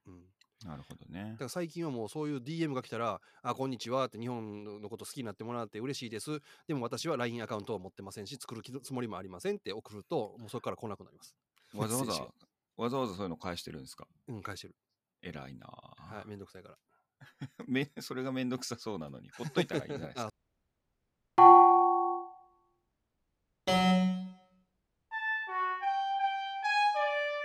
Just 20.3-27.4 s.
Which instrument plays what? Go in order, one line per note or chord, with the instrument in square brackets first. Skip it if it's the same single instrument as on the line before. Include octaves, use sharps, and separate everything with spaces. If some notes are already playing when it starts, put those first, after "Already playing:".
[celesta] F4 F#5 G5 A5 C#6
[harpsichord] F#3
[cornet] A5
F#4
G5
G5
G#5
D5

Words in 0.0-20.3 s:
う。うん、なるほどねだか。ら最近はもうそういう DM が来たら、あ、こんにちはって日本のこと好きになってもらって嬉しいです。でも私は LINE アカウントを持ってませんし、作るつもりもありませんって送ると、もうそれから来なくなります。わざわざ、わざわざそういうの返してるんですか？うん、返してる。偉いなはい、ぁ、めんどくさいから。めそれがめんどくさそうなのに、ほっといたらいいんじゃないです あ、か。